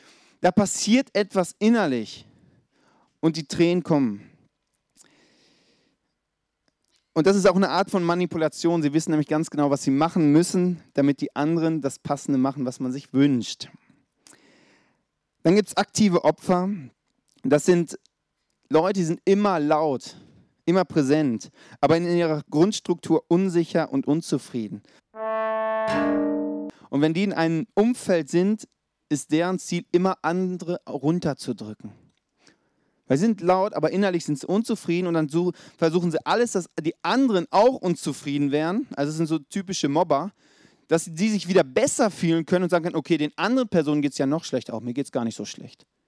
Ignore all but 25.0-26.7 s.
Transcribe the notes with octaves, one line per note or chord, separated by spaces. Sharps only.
A3
G#3 A#3 D4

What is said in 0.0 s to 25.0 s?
da passiert etwas innerlich und die Tränen kommen. Und das ist auch eine Art von Manipulation. Sie wissen nämlich ganz genau, was sie machen müssen, damit die anderen das Passende machen, was man sich wünscht. Dann gibt es aktive Opfer. Das sind Leute, die sind immer laut, immer präsent, aber in ihrer Grundstruktur unsicher und unzufrieden.